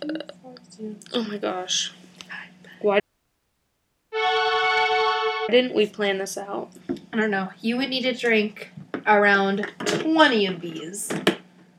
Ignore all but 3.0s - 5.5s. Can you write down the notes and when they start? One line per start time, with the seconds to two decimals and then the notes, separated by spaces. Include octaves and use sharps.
4.11 A4 F#5 C#6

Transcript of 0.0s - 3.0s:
too far to- Oh my gosh, why